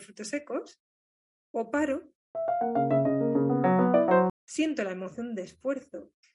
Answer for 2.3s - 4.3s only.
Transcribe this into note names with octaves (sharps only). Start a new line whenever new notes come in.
E5
F5
A#3 F#5
C#3 F5
C#3 E5
C#3 D#5
A#3
C#3
B3
F#3
B3
E4 D5
F#3 C5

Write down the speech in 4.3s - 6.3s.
siento la emoción de esfuerzo